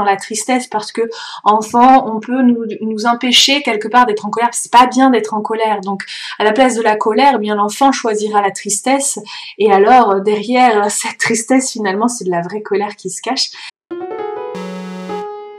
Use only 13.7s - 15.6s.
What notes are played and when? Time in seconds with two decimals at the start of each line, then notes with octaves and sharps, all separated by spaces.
13.91 F4
14.00 F#4
14.11 A4
14.18 G#4
14.36 B4
14.55 F#3
15.09 G#4